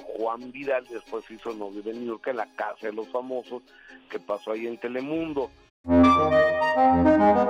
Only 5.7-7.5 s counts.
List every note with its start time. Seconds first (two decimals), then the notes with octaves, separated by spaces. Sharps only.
5.87 F2
6.03 D6
6.17 D#3
6.31 D#5
6.61 A#5
6.76 C4
6.91 F2
7.04 D#4
7.19 G#3
7.34 B3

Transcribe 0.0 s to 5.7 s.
Juan Vidal después hizo novio de New York en la casa de los famosos que pasó ahí en Telemundo.